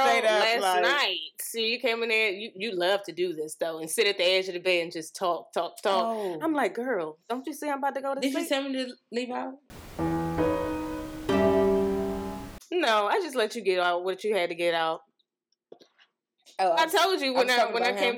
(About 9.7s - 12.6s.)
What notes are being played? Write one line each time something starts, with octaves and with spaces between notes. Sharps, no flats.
E2
D#4 B4 C#5
F#2 G3 G4 E5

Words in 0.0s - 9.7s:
straight up. last like, night. See, you came in there. You, you love to do this though, and sit at the edge of the bed and just talk, talk, talk. Oh. I'm like, girl, don't you see I'm about to go to Did you sleep? tell me to leave out?